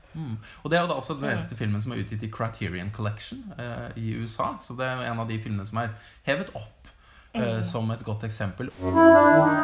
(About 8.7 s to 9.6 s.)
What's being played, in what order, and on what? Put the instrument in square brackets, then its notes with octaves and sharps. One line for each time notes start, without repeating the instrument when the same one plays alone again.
[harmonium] F#2
E4
D4
D#3
D#4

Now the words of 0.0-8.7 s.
Mm. Og det er jo da også den eneste filmen som er utgitt i Criterion Collection eh, i USA. Så det er en av de filmene som er hevet opp eh, som et godt eksempel.